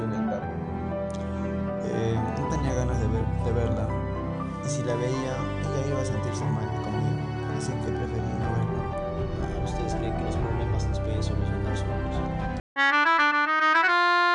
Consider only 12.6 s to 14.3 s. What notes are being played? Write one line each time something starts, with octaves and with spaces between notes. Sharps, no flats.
C#4
D4
E4
D4
D4
D#4
D#4
E4
F#4
F4